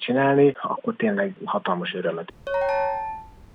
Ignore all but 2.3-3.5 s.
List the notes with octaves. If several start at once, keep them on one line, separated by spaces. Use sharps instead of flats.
C#5
A#5
G5
A5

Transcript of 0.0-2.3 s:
csinálni, akkor tényleg hatalmas örömet